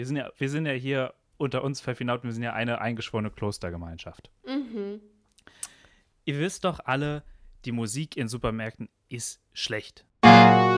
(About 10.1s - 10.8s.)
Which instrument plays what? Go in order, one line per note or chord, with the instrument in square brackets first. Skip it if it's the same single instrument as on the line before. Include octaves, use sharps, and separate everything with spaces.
[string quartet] A#2 F#3 A#3 F4 G#4 [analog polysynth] F#4